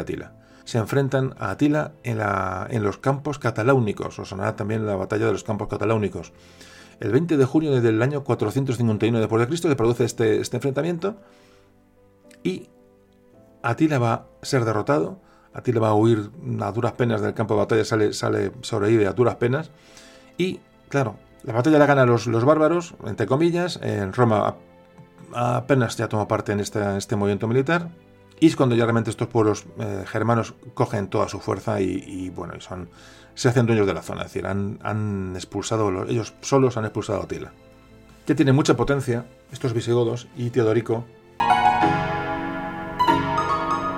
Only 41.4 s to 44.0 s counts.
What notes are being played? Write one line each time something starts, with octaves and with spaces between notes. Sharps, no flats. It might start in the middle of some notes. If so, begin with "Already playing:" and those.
Already playing: A#2 G#5 A#5 B5 C#6
F#5
G#5
F#2 C#3 E3
B5
F#2 C#3 E3 A#5
D#6
C#6
D#6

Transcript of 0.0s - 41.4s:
a Atila. Se enfrentan a Atila en, los campos cataláunicos, o sonará también la batalla de los campos cataláunicos. El 20 de junio del año 451 d.C. se produce este, este enfrentamiento, y Atila va a ser derrotado, Atila va a huir a duras penas del campo de batalla, sale, sale sobrevive a duras penas, y claro, la batalla la ganan los, los bárbaros, entre comillas, en Roma apenas ya toma parte en este, este movimiento militar, y es cuando ya realmente estos pueblos eh, germanos cogen toda su fuerza y, bueno, y son, se hacen dueños de la zona. Es decir, han, han expulsado, ellos solos han expulsado a Atila. Que tiene mucha potencia, estos visigodos, y Teodorico